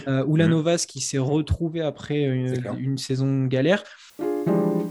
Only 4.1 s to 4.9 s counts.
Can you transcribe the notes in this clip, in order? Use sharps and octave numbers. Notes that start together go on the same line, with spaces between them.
D4 F4 G#4
E3 F3 G3 G#3 D4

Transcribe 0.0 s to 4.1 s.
Euh, Ulanovas qui s'est retrouvé après une saison galère